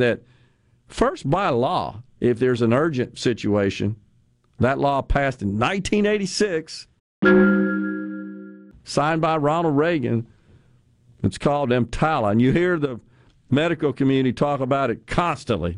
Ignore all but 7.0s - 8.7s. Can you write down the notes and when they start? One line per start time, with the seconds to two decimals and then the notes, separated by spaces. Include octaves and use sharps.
7.22 G3 D#4 F#4 C5 F6 G#6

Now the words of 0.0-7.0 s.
that first, by law, if there's an urgent situation, that law passed in 1986,